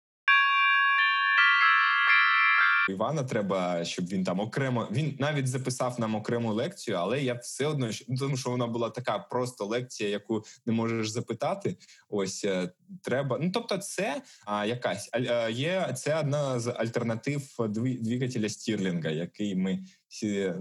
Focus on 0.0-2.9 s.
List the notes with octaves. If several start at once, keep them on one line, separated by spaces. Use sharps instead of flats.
C#6 G6 G#6 D7 F7
A6 G7
D6 F6 B6 E7 G7
E6 G#6 C7
D6 G#6 A6 C7 D7
F6 G6 C7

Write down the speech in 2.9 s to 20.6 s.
Івана треба, щоб він там окремо. Він навіть записав нам окрему лекцію, але я все одно тому, що вона була така просто лекція, яку не можеш запитати. Ось е, треба. Ну тобто, це а, якась а, є це одна з альтернатив двигателя Стірлінга, який ми всі